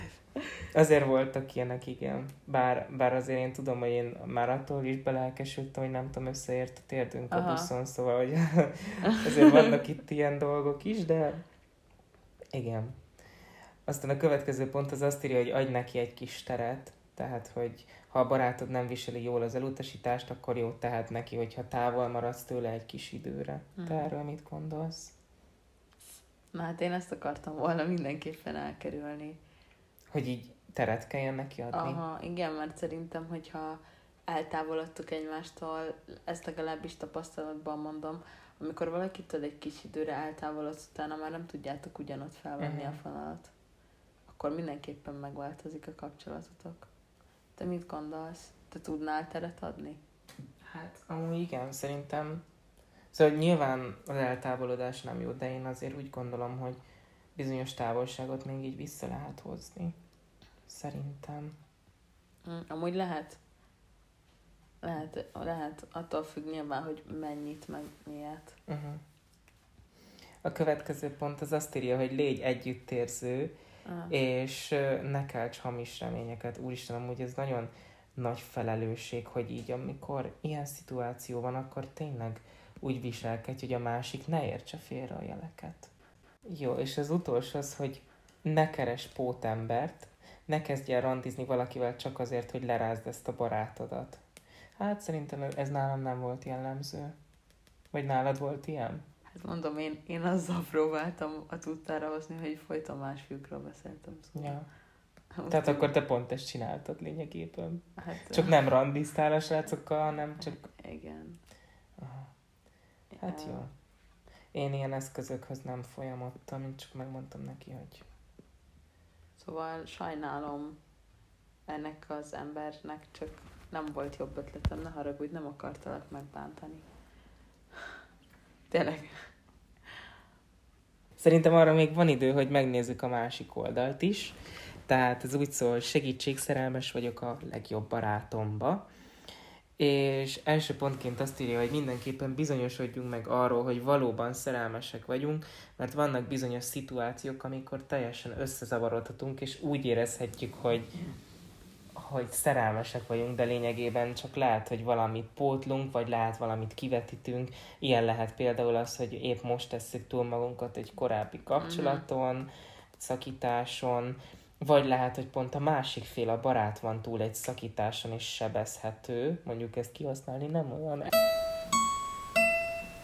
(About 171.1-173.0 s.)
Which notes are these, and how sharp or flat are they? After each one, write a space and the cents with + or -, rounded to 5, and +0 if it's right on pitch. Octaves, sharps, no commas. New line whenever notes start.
E5 -10
C#6 +0
E5 +30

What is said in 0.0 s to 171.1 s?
azért voltak ilyenek, igen. Bár, bár azért én tudom, hogy én már attól is belelkesültem, hogy nem tudom, összeért a térdünk a buszon, szóval, hogy azért vannak itt ilyen dolgok is, de igen. Aztán a következő pont az azt írja, hogy adj neki egy kis teret, tehát, hogy ha a barátod nem viseli jól az elutasítást, akkor jó tehet neki, hogyha távol maradsz tőle egy kis időre. Te Mhm. erről mit gondolsz? Na hát én ezt akartam volna mindenképpen elkerülni. Hogy így teret kelljen neki adni? Aha, igen, mert szerintem, hogyha eltávolodtuk egymástól, ezt legalábbis tapasztalatban mondom, amikor valakitől egy kis időre eltávolodsz, utána már nem tudjátok ugyanott felvenni Mhm. a fonalat, akkor mindenképpen megváltozik a kapcsolatotok. Te mit gondolsz? Te tudnál teret adni? Hát, amúgy igen, szerintem... Szóval nyilván az eltávolodás nem jó, de én azért úgy gondolom, hogy bizonyos távolságot még így vissza lehet hozni. Szerintem. Mm, amúgy lehet. Lehet, lehet, attól függ nyilván, hogy mennyit, meg miért. Uh-huh. A következő pont az azt írja, hogy légy együttérző, Ah. és ne kelts hamis reményeket. Úristen, amúgy ez nagyon nagy felelősség, hogy így amikor ilyen szituáció van, akkor tényleg úgy viselkedj, hogy a másik ne értse félre a jeleket. Jó, és az utolsó az, hogy ne keres pótembert, ne kezdj el randizni valakivel csak azért, hogy lerázd ezt a barátodat. Hát szerintem ez- nálam nem volt jellemző. Vagy nálad volt ilyen? Hát mondom, én, én azzal próbáltam a tudtára hozni, hogy folyton más fiúkról beszéltem. Szóval. Ja. Tehát akkor te pont ezt csináltad lényegében. Hát, Csak nem randiztál a srácokkal, hanem csak... Igen. Hát jó. Én ilyen eszközökhöz nem folyamodtam, én csak megmondtam neki, hogy Szóval sajnálom ennek az embernek, csak nem volt jobb ötletem, ne haragudj, nem akartalak megbántani. Tényleg. Szerintem arra még van idő, hogy megnézzük a másik oldalt is. Tehát ez úgy szól, hogy segítség, szerelmes vagyok a legjobb barátomba. És első pontként azt írja, hogy mindenképpen bizonyosodjunk meg arról, hogy valóban szerelmesek vagyunk, mert vannak bizonyos szituációk, amikor teljesen összezavarodhatunk, és úgy érezhetjük, hogy, hogy szerelmesek vagyunk, de lényegében csak lehet, hogy valamit pótlunk, vagy lehet valamit kivetítünk. Ilyen lehet például az, hogy épp most tesszük túl magunkat egy korábbi kapcsolaton, szakításon, vagy lehet, hogy pont a másik fél, a barát van túl egy szakításon és sebezhető, mondjuk ezt kihasználni nem olyan Igen.